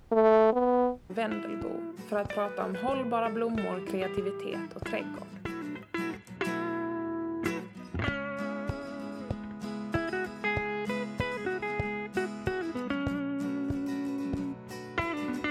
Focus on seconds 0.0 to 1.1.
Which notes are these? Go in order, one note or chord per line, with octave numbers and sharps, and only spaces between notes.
A3
B3